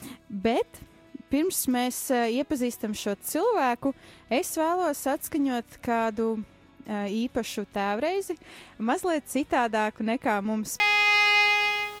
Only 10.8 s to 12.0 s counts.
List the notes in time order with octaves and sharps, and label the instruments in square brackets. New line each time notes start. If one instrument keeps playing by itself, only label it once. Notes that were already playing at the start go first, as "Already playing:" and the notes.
Already playing: [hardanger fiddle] G#4